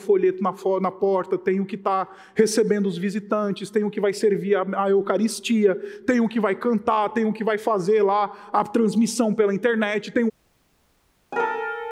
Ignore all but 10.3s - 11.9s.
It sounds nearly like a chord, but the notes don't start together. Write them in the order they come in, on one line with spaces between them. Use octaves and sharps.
G#5 A#4 A4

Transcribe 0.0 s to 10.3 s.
folheto na, na, porta, tem o que está recebendo os visitantes, tem o que vai servir a, a, Eucaristia, tem o que vai cantar, tem o que vai fazer lá a transmissão pela internet, tem o